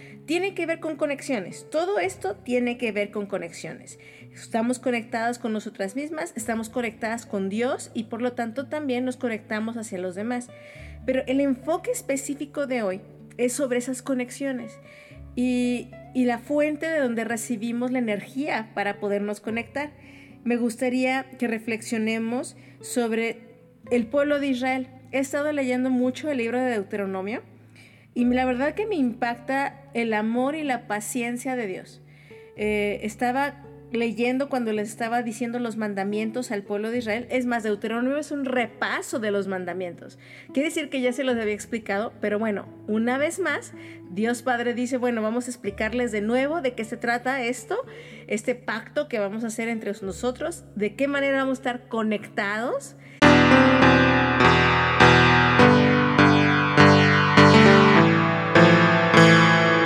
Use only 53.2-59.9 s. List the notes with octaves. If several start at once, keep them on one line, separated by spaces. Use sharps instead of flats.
E2 B2 D4
C4
E2 B2 C4
E2 B2
E2 B2
G2 D3 B3
G2 D3
G2 D3
G2 D3
A3
G3
A2 E3
A2 E3 F3
A2 E3